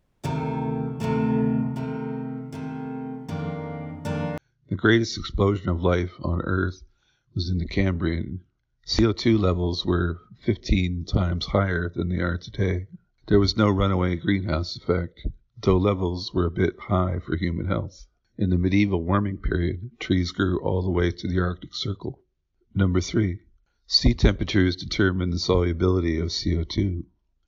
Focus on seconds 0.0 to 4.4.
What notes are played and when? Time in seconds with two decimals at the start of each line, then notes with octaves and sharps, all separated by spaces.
0.24 D2 C3 D#3 A3
1.00 D2 C3 D#3 A3
1.76 C3 D#3 A3
2.52 C3 D#3 A3
3.28 F2 D#3 A#3 D4
4.05 F2 D#3 A#3 D4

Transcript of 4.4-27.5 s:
The greatest explosion of life on Earth was in the Cambrian. CO2 levels were 15 times higher than they are today. There was no runaway greenhouse effect, though levels were a bit high for human health. In the medieval warming period, trees grew all the way to the Arctic Circle. Number three, sea temperatures determine the solubility of CO2.